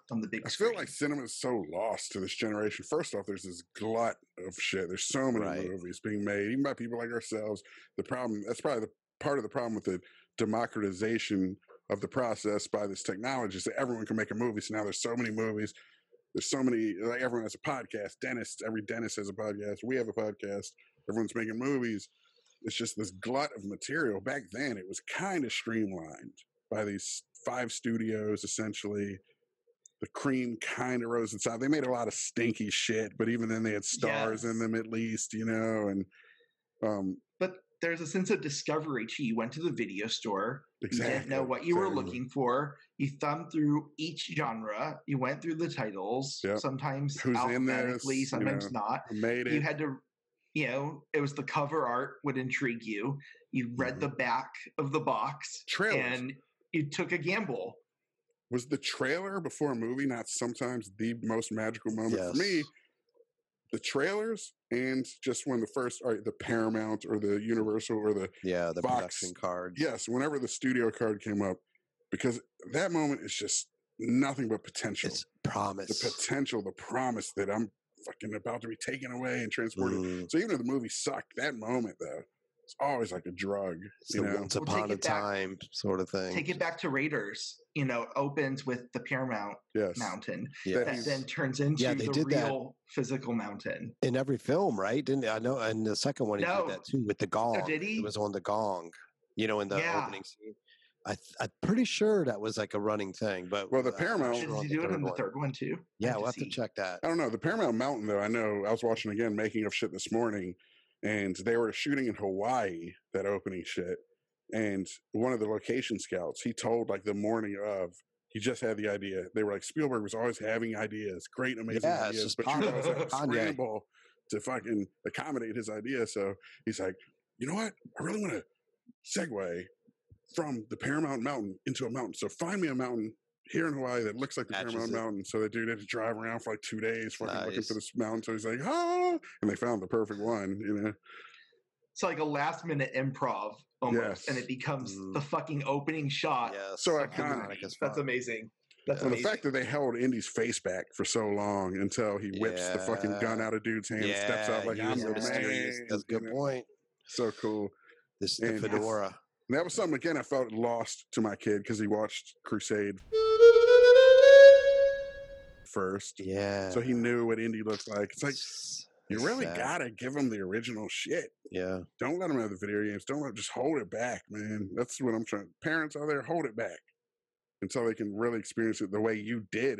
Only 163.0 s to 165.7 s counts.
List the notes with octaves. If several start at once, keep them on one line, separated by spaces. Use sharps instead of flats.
A4
A#4
A4
A#4
B4
B4
C5
C5
C#5